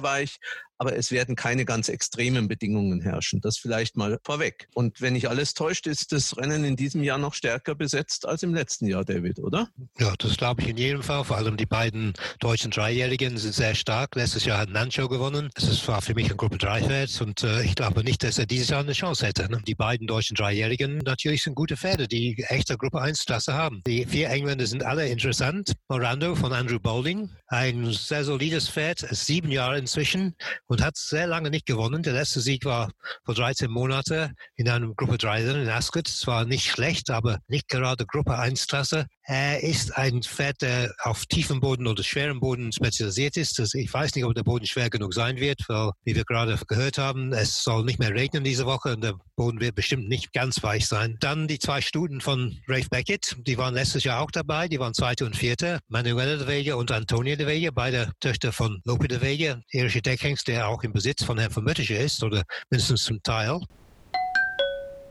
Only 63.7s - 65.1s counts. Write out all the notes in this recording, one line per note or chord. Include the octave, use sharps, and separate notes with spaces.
F#5
G6
C#5